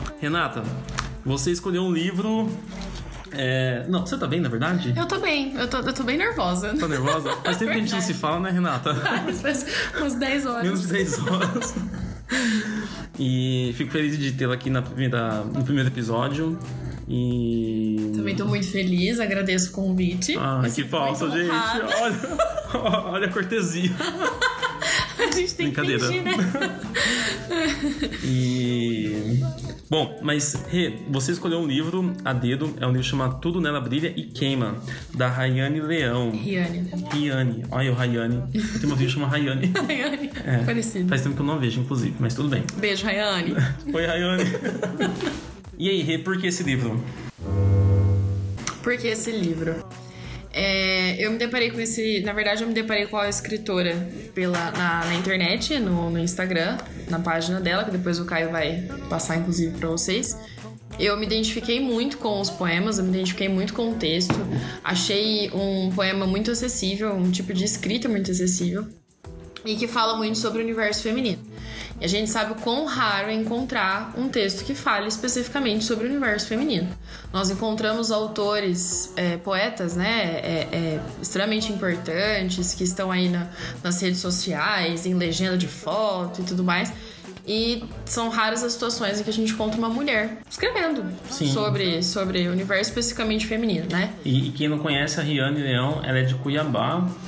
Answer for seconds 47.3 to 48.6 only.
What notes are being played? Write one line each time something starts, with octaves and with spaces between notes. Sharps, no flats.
E2 G2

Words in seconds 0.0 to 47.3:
Renata, você escolheu um livro. É... Não, você tá bem, na verdade? Eu tô bem, eu tô, eu tô bem nervosa. Tá nervosa? Faz tempo que a gente não se fala, né, Renata? Faz umas 10 horas. Menos de 10 horas. E fico feliz de tê-la aqui na primeira, no primeiro episódio. E. Também tô muito feliz, agradeço o convite. Ah, que falsa, gente. Olha, olha a cortesia. a gente tem que fingir, né? e. Bom, mas Rê, você escolheu um livro a dedo, é um livro chamado Tudo Nela Brilha e Queima, da Rayane Leão. Riane. Riane. Olha o Rayane. Tem uma vídeo chamada Rayane. Rayane. É, Parecido. Faz tempo que eu não vejo, inclusive, mas tudo bem. Beijo, Rayane. Oi, Rayane. e aí, Rê, por que esse livro?